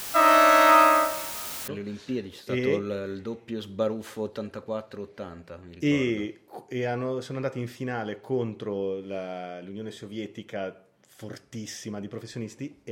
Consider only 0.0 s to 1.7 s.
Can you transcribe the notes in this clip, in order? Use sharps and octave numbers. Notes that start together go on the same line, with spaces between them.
D4 D#4 C#5 D#5 E5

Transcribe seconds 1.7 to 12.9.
Alle Olimpiadi c'è stato E- il, il doppio sbaruffo 84-80, mi ricordo. e, e hanno- sono andati in finale contro la- l'Unione Sovietica fortissima di professionisti e